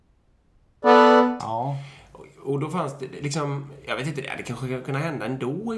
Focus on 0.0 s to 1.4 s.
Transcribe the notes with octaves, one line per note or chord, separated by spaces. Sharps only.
B3 A4 B4 D5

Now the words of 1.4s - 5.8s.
Ja. Och- då fanns det liksom, jag vet inte, det hade kanske kunnat hända ändå i